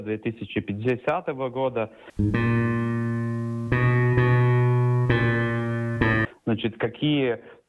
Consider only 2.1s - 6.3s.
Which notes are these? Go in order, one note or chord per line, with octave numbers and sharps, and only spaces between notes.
G#2
A#2
B2
B2
A#2
A2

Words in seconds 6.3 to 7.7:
значит, какие, э,